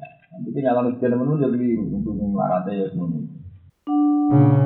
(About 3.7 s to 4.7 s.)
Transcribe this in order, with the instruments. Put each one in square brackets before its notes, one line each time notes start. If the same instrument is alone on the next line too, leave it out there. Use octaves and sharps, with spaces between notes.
[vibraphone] D4 F#5
[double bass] A#2 C#3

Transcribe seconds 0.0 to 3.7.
Nanti nyala nih temen-temen jadi untuk melarat ya semua.